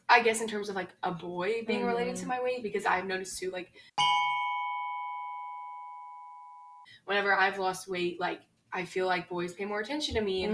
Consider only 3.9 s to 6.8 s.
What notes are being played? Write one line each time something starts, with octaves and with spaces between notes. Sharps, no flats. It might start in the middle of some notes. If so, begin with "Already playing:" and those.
G#5 B5 C#7 F#7 G7